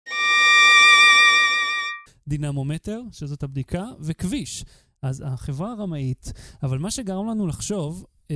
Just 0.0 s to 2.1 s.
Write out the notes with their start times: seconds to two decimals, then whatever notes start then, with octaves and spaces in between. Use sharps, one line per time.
0.13 D6 A#6